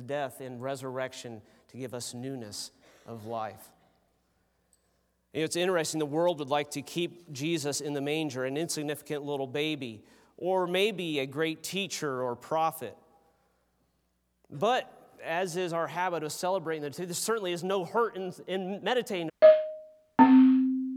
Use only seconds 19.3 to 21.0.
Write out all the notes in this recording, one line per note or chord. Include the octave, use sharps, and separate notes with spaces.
D#5
C4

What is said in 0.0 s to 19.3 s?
death and resurrection to give us newness of life. You know, it's interesting, the world would like to keep Jesus in the manger, an insignificant little baby, or maybe a great teacher or prophet. But as is our habit of celebrating the there certainly is no hurt in, in meditating